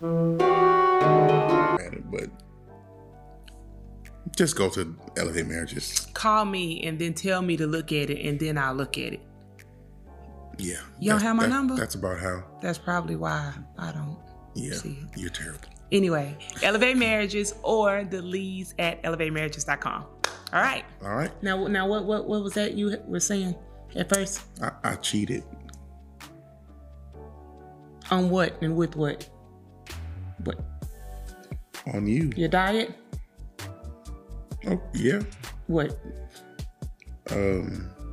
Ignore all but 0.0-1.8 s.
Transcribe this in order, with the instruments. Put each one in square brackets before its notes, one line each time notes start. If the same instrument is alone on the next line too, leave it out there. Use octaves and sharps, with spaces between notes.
[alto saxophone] E3
[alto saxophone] F#4 [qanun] G4 D5 F5
[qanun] D3 D#3 G#3
[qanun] D4 D#5 [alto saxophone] A4
[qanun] D4 F4 F#4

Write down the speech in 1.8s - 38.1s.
at it, but just go to Elevate Marriages. Call me and then tell me to look at it, and then I'll look at it. Yeah. You don't have my number? That's about how. That's probably why I don't Yeah. see it. You're terrible. Anyway, Elevate Marriages or the Lees at elevatemarriages.com. All right. All right. Now, now, what, what, what was that you were saying at first? I, I cheated. On what and with what? What? On you. Your diet? Oh, yeah. What? Um,